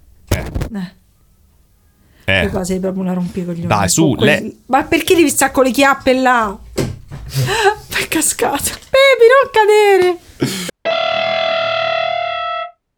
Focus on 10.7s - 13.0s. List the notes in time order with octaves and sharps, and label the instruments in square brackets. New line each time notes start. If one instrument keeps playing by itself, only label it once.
[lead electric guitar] E5 F5